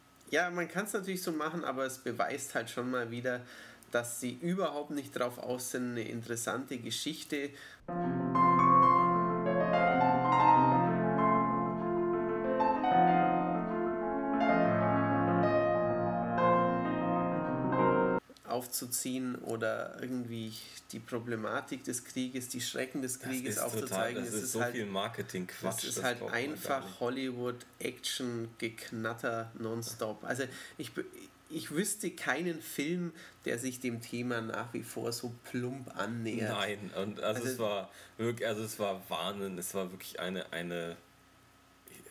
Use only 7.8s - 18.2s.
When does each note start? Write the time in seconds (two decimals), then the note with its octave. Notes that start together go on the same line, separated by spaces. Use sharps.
7.88 F3
8.04 C3
8.20 C3
8.35 F3 C6
8.51 C3
8.59 C#6
8.67 C4
8.82 F3 C6
8.98 F3
9.14 A3
9.30 A3
9.45 F3 C#5
9.60 F3 D#5
9.73 C4 F5
9.87 F#5
9.92 C3
10.01 A5
10.08 C3
10.24 D#4 C6
10.32 A#5
10.40 D#4 A5
10.48 A#5
10.56 C3
10.72 F3
10.87 A3
11.03 C#4
11.18 A3 C6
11.34 A3
11.50 F3
11.66 A3
11.81 F4
11.97 F4
12.13 A3
12.29 A3
12.44 C4
12.60 C4 A5
12.76 D#4
12.84 F#5
12.91 F3
13.07 D#4 F5
13.23 F3
13.39 F3
13.54 A3
13.70 F4
13.86 A3
14.01 C#4
14.18 C#4
14.33 A3
14.40 F5
14.49 F3 D#5
14.64 A2
14.80 C#4
14.96 C#4
15.12 F3
15.28 F3
15.43 F3 D#5
15.59 F3
15.75 A#2
15.91 F3
16.06 A#2
16.22 A#2
16.38 F3 C5
16.53 C4
16.69 C4
16.85 D#4
17.01 F3
17.16 D#4
17.32 D#3
17.48 C3
17.64 F#3
17.72 C5
17.79 F#3 A#4
17.95 C3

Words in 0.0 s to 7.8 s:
ja, man kann es natürlich so machen, aber es beweist halt schon mal wieder, dass sie überhaupt nicht darauf aus sind, eine interessante Geschichte